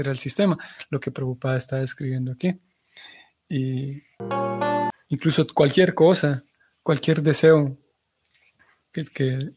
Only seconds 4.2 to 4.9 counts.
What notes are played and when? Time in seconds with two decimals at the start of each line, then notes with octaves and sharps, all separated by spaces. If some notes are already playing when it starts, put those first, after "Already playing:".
Already playing: A#2 G3 A#3
4.31 C#4
4.61 D4